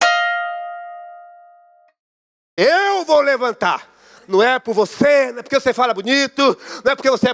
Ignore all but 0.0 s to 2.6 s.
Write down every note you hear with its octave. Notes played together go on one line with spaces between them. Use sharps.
D#5 F5 F6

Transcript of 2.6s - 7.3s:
Eu vou levantar. Não é por você, não é porque você fala bonito, não é porque você é